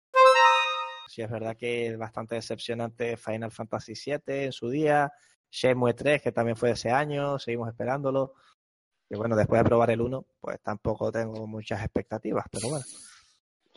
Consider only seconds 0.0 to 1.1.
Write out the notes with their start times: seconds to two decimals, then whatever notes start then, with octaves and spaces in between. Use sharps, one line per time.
0.15 C5
0.25 E6
0.35 A#5
0.45 D#6